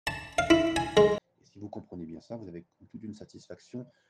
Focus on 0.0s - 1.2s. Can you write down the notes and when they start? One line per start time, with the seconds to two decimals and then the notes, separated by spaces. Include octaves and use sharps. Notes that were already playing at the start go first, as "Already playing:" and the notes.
0.07 A5
0.38 F5
0.50 E4
0.76 G#5
0.97 G#3